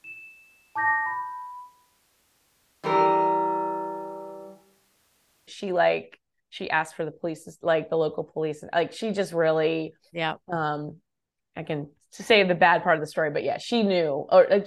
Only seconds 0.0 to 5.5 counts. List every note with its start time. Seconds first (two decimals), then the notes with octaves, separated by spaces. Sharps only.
0.04 E7
0.75 A5 D6 G6 A#6
1.06 B5
2.84 E3 G3 A#4